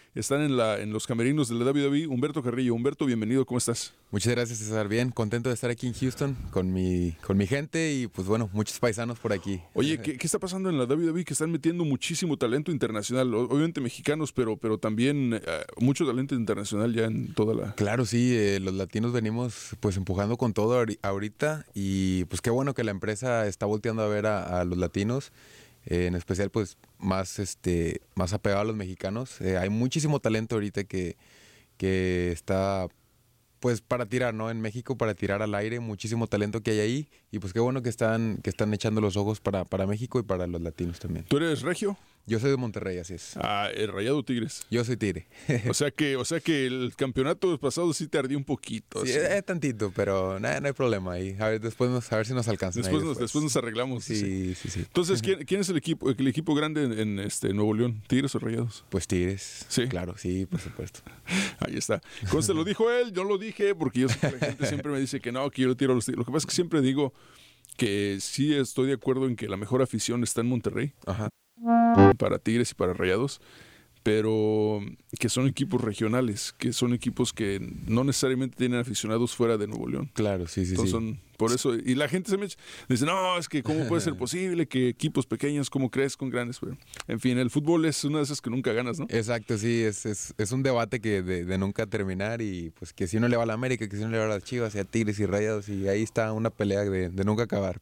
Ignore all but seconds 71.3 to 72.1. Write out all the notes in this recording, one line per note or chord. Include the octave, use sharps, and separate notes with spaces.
A#3
G2 G4